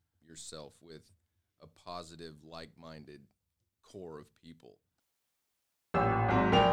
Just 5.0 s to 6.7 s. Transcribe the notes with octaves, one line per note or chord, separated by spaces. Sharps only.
A1 A#2 G4 E6
G#1 G#2 F#3
A#1 A#4 G5 F7